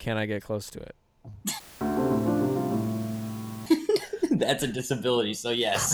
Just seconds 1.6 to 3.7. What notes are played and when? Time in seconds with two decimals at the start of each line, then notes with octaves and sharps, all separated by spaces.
1.81 D2
1.96 C3 A3 C4
2.10 A2
2.26 F3 D4
2.40 C3
2.55 G3 F4
2.71 A2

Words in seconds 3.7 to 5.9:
That's a disability, so yes.